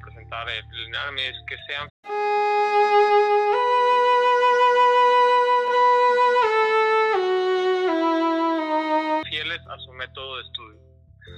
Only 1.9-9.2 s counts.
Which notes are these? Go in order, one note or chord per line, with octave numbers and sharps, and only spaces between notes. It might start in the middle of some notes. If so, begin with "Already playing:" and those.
G#4
B4
B4
A4
F#4
E4
D#4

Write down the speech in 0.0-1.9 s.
presentar el, el es que sean